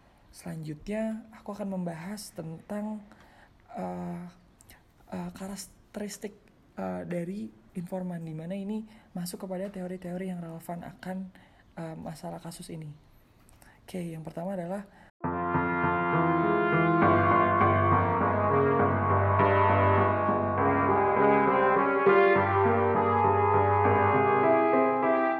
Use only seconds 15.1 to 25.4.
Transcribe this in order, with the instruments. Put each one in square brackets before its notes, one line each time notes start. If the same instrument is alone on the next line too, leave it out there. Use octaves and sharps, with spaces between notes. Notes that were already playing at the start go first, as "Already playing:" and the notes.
[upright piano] F2 [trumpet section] F4
[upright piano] F2
F2
E3
G#3
E3
G1
G1
G1
[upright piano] F2 [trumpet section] A#3
[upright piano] G1 [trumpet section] G#3
[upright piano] C#3 [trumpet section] A#3
[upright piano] G1 [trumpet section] G#3
[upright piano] G2
G2
G1
G1
G1
[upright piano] C#2 [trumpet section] A#3
[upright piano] G3 [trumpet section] G#3
[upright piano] C#2 [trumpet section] G#3
[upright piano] G3 [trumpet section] C4
[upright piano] G3 [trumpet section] C#4
[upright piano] G3 [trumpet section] F4
[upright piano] G2 [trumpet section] G4
[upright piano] A#3 [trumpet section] G4
[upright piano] G2 [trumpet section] G#4
[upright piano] G2 [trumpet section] G#4
[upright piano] G2
G#1
C3
E4
C4
[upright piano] E4 [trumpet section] G4